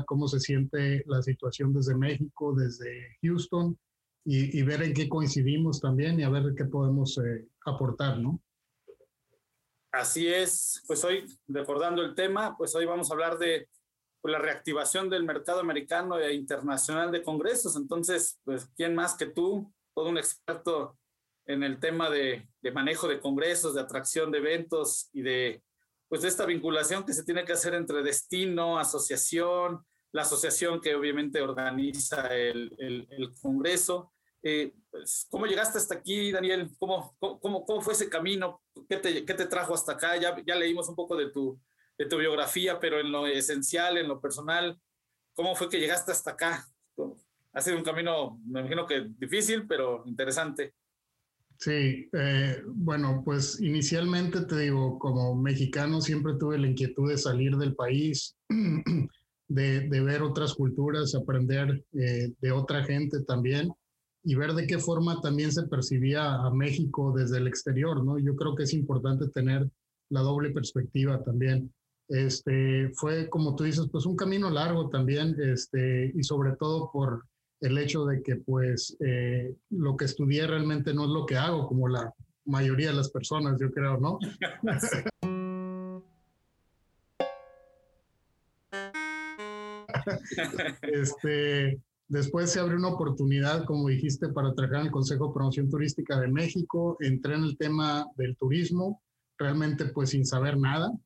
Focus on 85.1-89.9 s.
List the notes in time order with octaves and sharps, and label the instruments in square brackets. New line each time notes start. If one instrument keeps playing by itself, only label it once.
[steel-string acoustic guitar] F#3
[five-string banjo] C5 C#5 F5 G5 A5
[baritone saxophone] G3
D#4
G#3